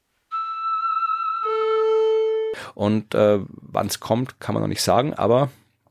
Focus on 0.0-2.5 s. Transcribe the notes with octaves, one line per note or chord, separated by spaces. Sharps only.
E6
A4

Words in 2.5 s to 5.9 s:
Und äh, wann es kommt, kann man noch nicht sagen, aber